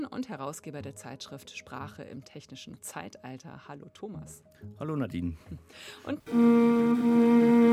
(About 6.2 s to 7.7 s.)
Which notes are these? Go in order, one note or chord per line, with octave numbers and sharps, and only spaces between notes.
A#3
A#3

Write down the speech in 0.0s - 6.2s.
und Herausgeber der Zeitschrift Sprache im technischen Zeitalter. Hallo Thomas. Hallo Nadine. Und